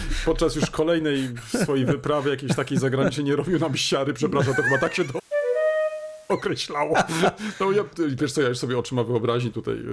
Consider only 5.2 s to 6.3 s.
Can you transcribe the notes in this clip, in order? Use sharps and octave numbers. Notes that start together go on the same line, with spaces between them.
D5
B4
D#5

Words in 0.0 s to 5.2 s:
podczas już kolejnej swojej wyprawy jakiejś takiej zagranicznej nie robił nam siary, przepraszam, to chyba tak się to